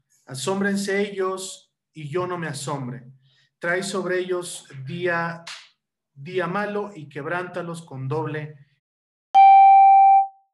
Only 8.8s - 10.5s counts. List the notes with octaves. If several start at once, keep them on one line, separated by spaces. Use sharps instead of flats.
G5